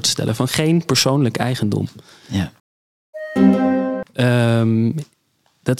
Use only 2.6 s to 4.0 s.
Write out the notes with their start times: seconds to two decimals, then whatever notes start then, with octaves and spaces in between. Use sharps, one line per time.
3.14 D#5
3.36 G3 C4
3.53 C4 C5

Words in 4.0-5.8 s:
Ehm, dat